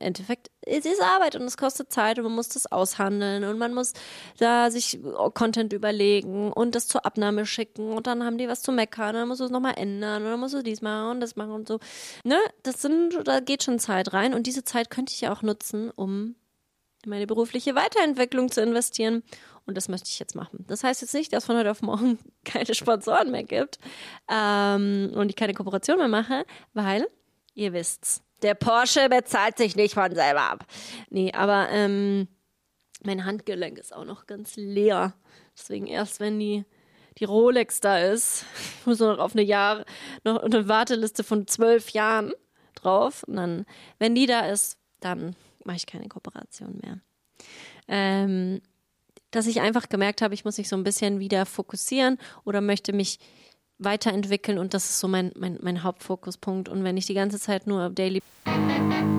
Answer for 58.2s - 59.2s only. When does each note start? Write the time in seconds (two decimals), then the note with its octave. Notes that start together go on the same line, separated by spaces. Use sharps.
58.47 G#2 D#3 B3 D#4
58.69 C#4 E4
58.91 D#4 F#4